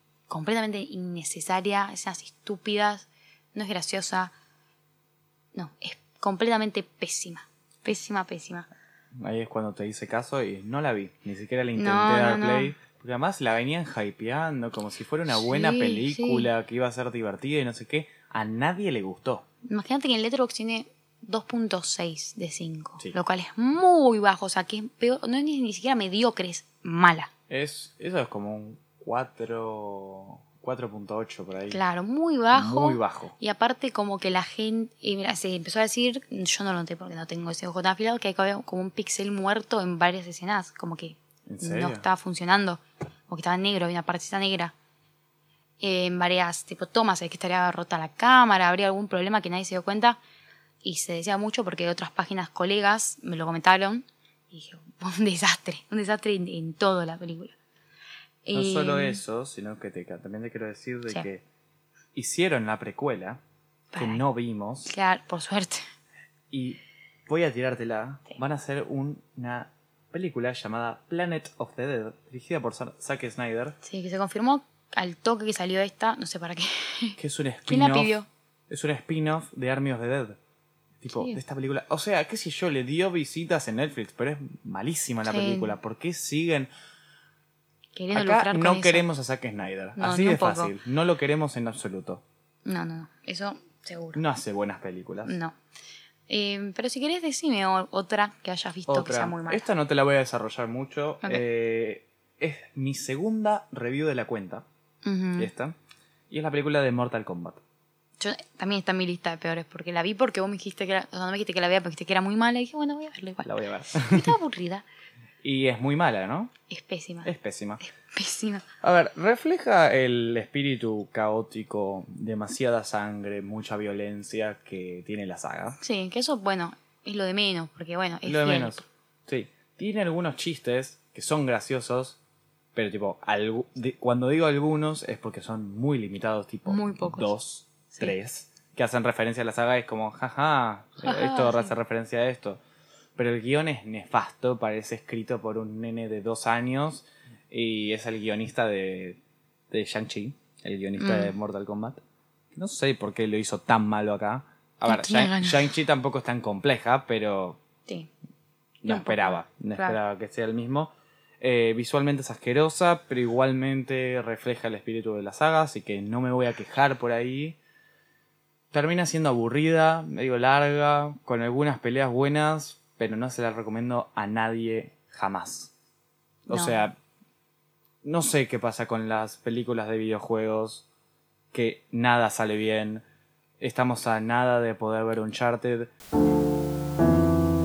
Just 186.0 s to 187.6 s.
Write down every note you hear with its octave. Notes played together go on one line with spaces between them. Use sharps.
D2 D3 F3 A4
F2 E3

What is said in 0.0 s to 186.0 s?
Completamente innecesaria, escenas estúpidas, no es graciosa. No, es completamente pésima. Pésima, pésima. Ahí es cuando te hice caso y no la vi. Ni siquiera le intenté No, dar play. no. Porque además la venían hypeando como si fuera una buena Sí, película que iba a ser divertida y no sé qué. A nadie le gustó. Imagínate que en Letterboxd tiene 2.6 de 5, Sí. lo cual es muy bajo, o sea, que es peor, no es ni, ni siquiera mediocre, es mala. Es, eso es como un 4. 4.8 por ahí. Claro, muy bajo. Muy bajo. Y aparte como que la gente, y mira, se empezó a decir, yo no lo noté porque no tengo ese ojo tan afilado, que hay como un pixel muerto en varias escenas, como que ¿En serio? no estaba funcionando, como que estaba negro, había una partecita negra. Eh, en varias tipo tomas, es que estaría rota la cámara, habría algún problema que nadie se dio cuenta. Y se decía mucho porque otras páginas colegas me lo comentaron. Y dije, un desastre, un desastre en, en toda la película. No Eh, solo eso, sino que te, también te quiero decir de Sí. que hicieron la precuela que Para- no vimos Claro, por suerte. y voy a tirártela. Sí. Van a hacer un- una película llamada Planet of the Dead, dirigida por Zack Snyder, Sí, que se confirmó al toque que salió esta, no sé para qué. que es un ¿Quién la spin-off. pidió? Es un spin-off de Army of the Dead. Tipo, Sí. de esta película. O sea, qué sé yo, le dio visitas en Netflix, pero es malísima la Sí. película. ¿Por qué siguen? Queriendo Acá con no eso. queremos a Zack Snyder. No, Así de poco. fácil. No lo queremos en absoluto. No, no, no. Eso seguro. No hace buenas películas. No. Eh, pero si querés, decime otra que hayas visto que sea muy mala. Esta no te la voy a desarrollar mucho. Eh, es mi segunda review de la cuenta. Y esta. Y es la película de Mortal Kombat. Yo, también está en mi lista de peores, porque la vi porque vos me dijiste que era, o sea, no me dijiste que la vea, porque dijiste que era muy mala, y dije, bueno, voy a verla igual. La voy a ver. Estaba aburrida. Y es muy mala, ¿no? Es pésima. Es pésima. Pésima. A ver, refleja el espíritu caótico, demasiada sangre, mucha violencia que tiene la saga. Sí, que eso, bueno, es lo de menos, porque bueno, es Lo de fiel. menos. Sí. Tiene algunos chistes que son graciosos, pero tipo, algu- de- cuando digo algunos es porque son muy limitados, tipo Muy pocos. dos, Sí. tres, que hacen referencia a la saga. Es como, jaja, Ajá, esto sí. hace referencia a esto. Pero el guion es nefasto, parece escrito por un nene de dos años y es el guionista de, de Shang-Chi, el guionista Mm. de Mortal Kombat. No sé por qué lo hizo tan malo acá. A No ver, Shang-. Shang-Chi tampoco es tan compleja, pero Sí. no esperaba, no claro. esperaba que sea el mismo. Eh, visualmente es asquerosa, pero igualmente refleja el espíritu de la saga, así que no me voy a quejar por ahí. Termina siendo aburrida, medio larga, con algunas peleas buenas, pero no se la recomiendo a nadie jamás. O No. sea, no sé qué pasa con las películas de videojuegos, que nada sale bien. Estamos a nada de poder ver Uncharted.